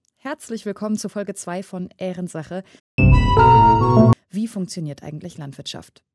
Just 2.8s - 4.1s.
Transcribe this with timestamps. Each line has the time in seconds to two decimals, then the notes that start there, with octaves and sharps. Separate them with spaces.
2.98 B1 G2 C3 E7
3.12 D#1 B5
3.37 B2 A4 A#5 F6
3.55 A2
3.80 B2 C#6
3.97 A#2 A3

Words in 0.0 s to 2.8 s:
Herzlich willkommen zu Folge 2 von Ehrensache.